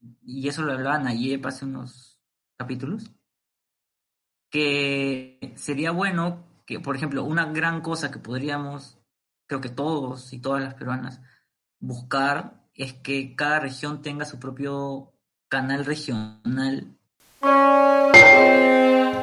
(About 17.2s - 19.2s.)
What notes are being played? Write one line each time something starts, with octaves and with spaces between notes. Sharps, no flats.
C#4 D5 C#6
F4 C#5 G5 C7
C4 G#4 D#5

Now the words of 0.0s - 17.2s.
y eso lo hablaban ayer hace unos capítulos, que sería bueno que, por ejemplo, una gran cosa que podríamos, creo que todos y todas las peruanas, buscar es que cada región tenga su propio canal regional